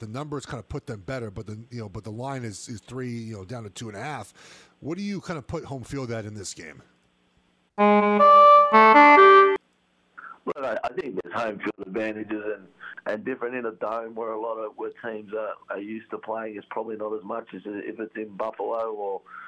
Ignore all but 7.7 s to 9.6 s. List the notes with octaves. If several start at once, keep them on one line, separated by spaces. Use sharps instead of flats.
G#3
G#3
D5
A3
D4
G4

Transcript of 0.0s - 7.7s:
The numbers kind of put them better, but the you know, but the line is is three, you know, down to two and a half. What do you kind of put home field at in this game?